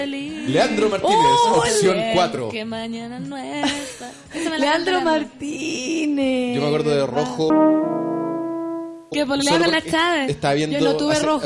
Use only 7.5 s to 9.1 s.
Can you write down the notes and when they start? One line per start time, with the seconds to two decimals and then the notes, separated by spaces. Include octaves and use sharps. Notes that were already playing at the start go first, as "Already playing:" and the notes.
Already playing: D#3 G3 A#3 D#4
7.81 C#3 E3 A#3 E4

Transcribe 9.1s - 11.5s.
Que por con las Chávez. Estaba viendo, Yo no tuve hace- rojo.